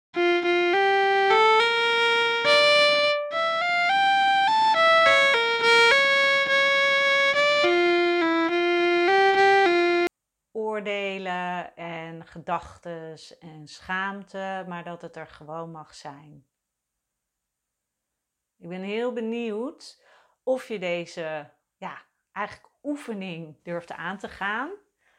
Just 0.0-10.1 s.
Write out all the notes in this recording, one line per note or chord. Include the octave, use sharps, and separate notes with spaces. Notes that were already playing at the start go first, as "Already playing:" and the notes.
F4
F4
G4
A4
A#4
D5
E5
F5
G5
A5
E5
C#5
A#4
A#4
C#5
C#5
D5
F4
E4
F4
G4
G4
F4